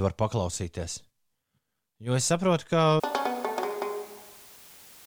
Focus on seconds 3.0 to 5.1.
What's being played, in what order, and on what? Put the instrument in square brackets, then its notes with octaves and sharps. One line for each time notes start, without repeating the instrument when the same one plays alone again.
[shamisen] D4
C#4
B3
A3
F#3
G#3
G#3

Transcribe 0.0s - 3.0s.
var paklausīties? Jo es saprotu, ka